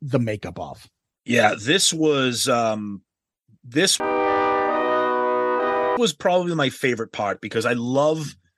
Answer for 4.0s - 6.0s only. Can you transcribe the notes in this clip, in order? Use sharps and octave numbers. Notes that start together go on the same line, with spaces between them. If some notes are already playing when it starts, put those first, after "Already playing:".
Already playing: B3 D#4 G4
D5
B3 D#4 F#4 D#5
B3 E4 G4 D#5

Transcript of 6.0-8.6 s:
was probably my favorite part because I love